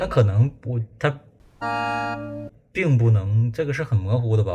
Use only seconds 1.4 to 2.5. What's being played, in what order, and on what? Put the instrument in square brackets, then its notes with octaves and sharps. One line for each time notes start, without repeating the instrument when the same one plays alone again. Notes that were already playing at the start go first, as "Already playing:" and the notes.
[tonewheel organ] A2 D4 [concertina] A#3 A#5 F6 [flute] G#5